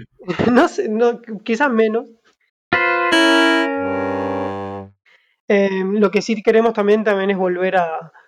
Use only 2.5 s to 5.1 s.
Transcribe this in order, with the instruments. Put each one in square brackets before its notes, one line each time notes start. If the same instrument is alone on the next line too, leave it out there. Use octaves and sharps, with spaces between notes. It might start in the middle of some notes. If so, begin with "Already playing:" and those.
[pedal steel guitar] F4 B4 C5
[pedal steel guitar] C#4 A#4 [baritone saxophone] E4
[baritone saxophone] G2